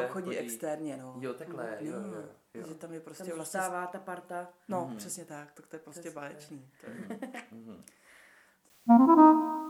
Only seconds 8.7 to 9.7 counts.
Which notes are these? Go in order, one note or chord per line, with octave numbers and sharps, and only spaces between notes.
A#3
C4
E4
D#4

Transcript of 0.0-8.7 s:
Tam chodí, chodí... externě, no. Jo, takhle, no, jo, jo, jo. Že tam je prostě tam vlastně... ta parta. No, mm. přesně tak, tak to je prostě Přesně. báječný. Je... mm.